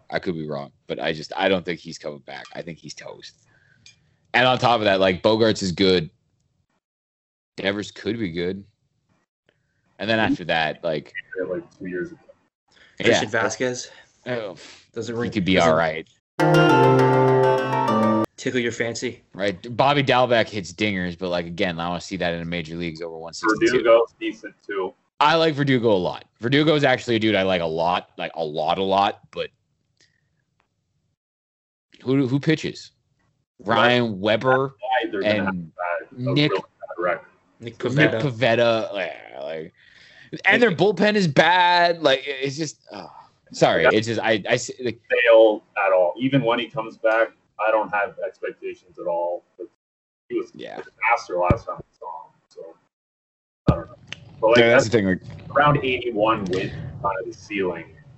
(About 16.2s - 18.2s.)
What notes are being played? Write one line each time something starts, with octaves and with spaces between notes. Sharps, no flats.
D#3 F3
F4
C3 A4
C4
D3
C4
D3
A3
A3
A#4
A2 D5
D#4